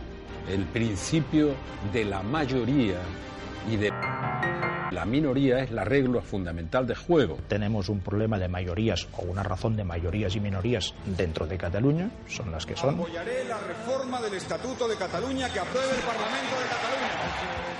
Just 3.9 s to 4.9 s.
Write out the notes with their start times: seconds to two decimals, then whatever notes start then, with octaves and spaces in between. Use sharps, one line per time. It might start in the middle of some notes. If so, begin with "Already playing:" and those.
Already playing: E1 G3 A#6
4.03 C3 C7
4.23 D2
4.43 F3 A#6
4.62 F1 C7